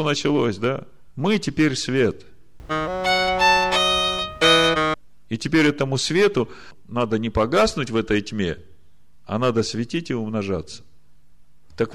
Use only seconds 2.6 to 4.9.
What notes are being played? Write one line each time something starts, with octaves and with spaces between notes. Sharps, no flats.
D#3
F#3
F#5
A5
D#5
E3 D#5
D#3